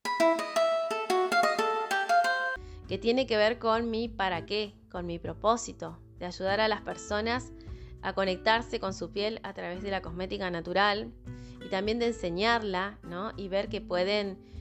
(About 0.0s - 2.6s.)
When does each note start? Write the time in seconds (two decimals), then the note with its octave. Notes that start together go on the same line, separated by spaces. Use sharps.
0.05 B5
0.20 E4
0.39 D#5
0.56 E5
0.91 A4
1.10 F#4
1.32 F5
1.43 D#5
1.59 A4
1.91 G4
2.09 F5
2.24 C5